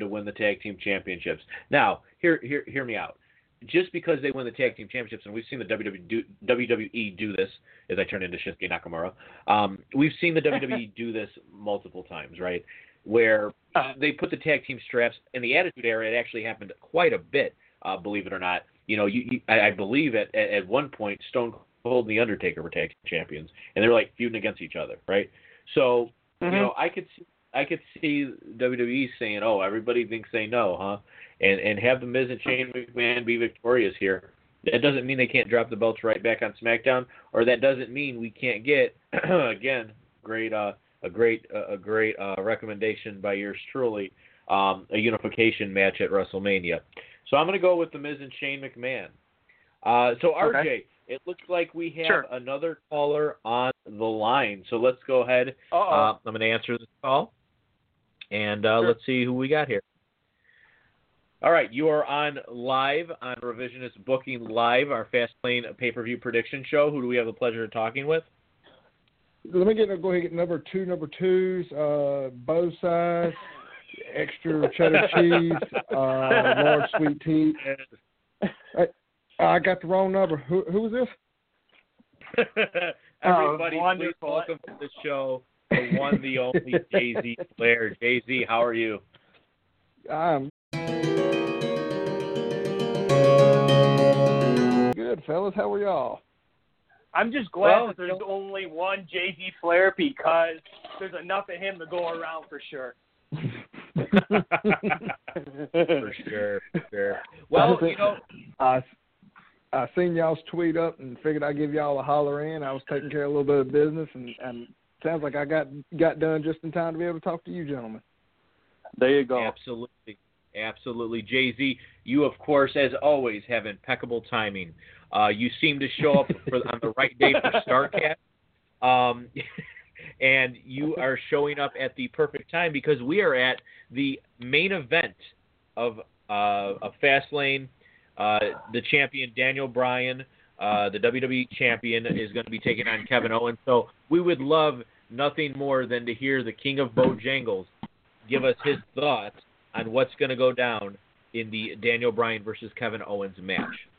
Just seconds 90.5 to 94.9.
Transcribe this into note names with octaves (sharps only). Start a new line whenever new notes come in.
E3 E4
A#3 E4
E3 G4
A#3 C#5
A#3 D#5
A#3
A#3 C#5
D#4
G3
G3
G3
A#3
G3
G3
A#3
G3
C#3 C#5
C#3
G#3 C#5
G#3
C#3 D#5
G#3
C#3
C#3
G#3
B2
B3
B2